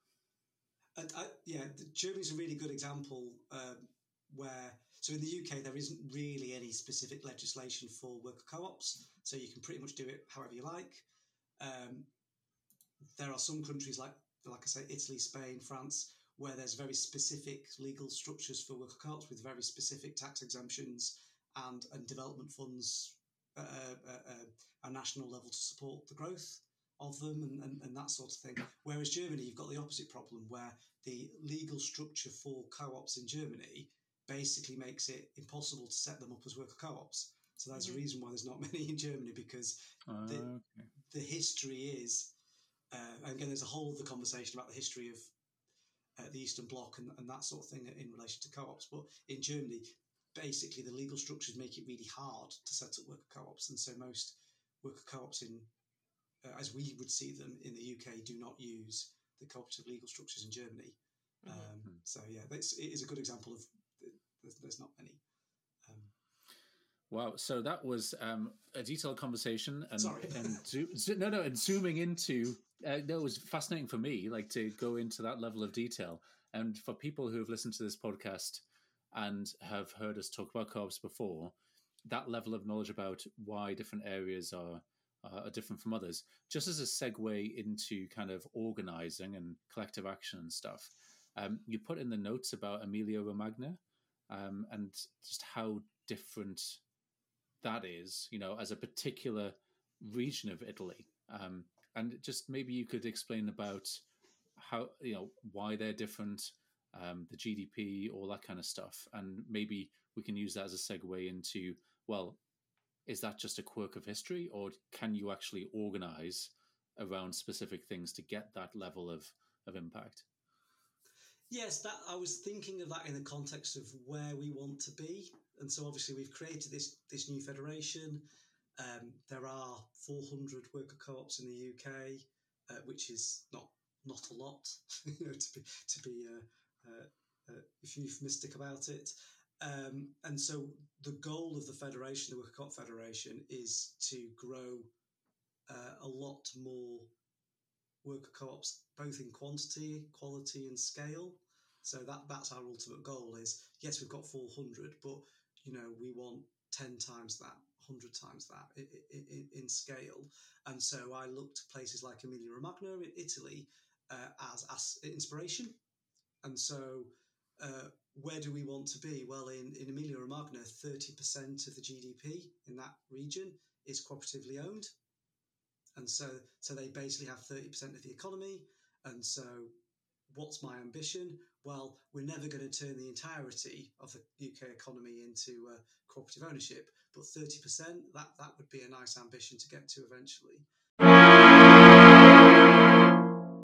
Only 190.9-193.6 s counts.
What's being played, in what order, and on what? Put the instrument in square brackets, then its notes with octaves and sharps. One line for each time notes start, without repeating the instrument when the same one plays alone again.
[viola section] F3 A#3 C#4 E4 C6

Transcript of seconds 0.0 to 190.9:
And I, yeah, Germany's a really good example um, where so in the UK there isn't really any specific legislation for worker co-ops, so you can pretty much do it however you like. Um, there are some countries like like I say Italy, Spain, France, where there's very specific legal structures for worker co-ops with very specific tax exemptions and and development funds at a, a national level to support the growth of them and, and, and, that sort of thing. Whereas Germany, you've got the opposite problem where the legal structure for co ops in Germany basically makes it impossible to set them up as worker co-ops. So that's mm-hmm. a reason why there's not many in Germany because uh, the, okay. the history is, uh, again, there's a whole other conversation about the history of uh, the Eastern Bloc and, and that sort of thing in relation to co-ops. But in Germany, basically the legal structures make it really hard to set up worker co-ops, and so most worker co-ops in, uh, as we would see them in the UK, do not use the cooperative legal structures in Germany. Mm-hmm. Um, hmm. so yeah, that's, it is a good example of there's, there's not many. Um, Wow. So that was um, a detailed conversation, and, Sorry. and zo- no, no, and zooming into uh, that was fascinating for me, like to go into that level of detail. And for people who have listened to this podcast and have heard us talk about co-ops before, that level of knowledge about why different areas are uh, are different from others, just as a segue into kind of organizing and collective action and stuff. Um, you put in the notes about Emilia Romagna um, and just how different that is, you know, as a particular region of Italy. Um, and just maybe you could explain about how, you know, why they're different, um, the GDP, all that kind of stuff. And maybe we can use that as a segue into, well, is that just a quirk of history or can you actually organize around specific things to get that level of, of impact? Yes, that I was thinking of that in the context of where we want to be, and so obviously we've created this this new federation. Um, there are 400 worker co-ops in the UK, uh, which is not not a lot, you know, to be to be uh, uh, uh, euphemistic about it. Um, and so the goal of the federation, the Worker Co-op Federation, is to grow uh, a lot more worker co-ops, both in quantity, quality, and scale. So that that's our ultimate goal. Is yes, we've got 400, but you know we want 10 times that, 100 times that in, in, scale. And so I looked to places like Emilia Romagna in Italy uh, as as inspiration. And so. Uh, where do we want to be? Well, in, in Emilia Romagna, 30% of the GDP in that region is cooperatively owned and so so they basically have 30% of the economy. And so what's my ambition? Well we're never going to turn the entirety of the uk economy into uh, cooperative ownership but 30% that that would be a nice ambition to get to eventually.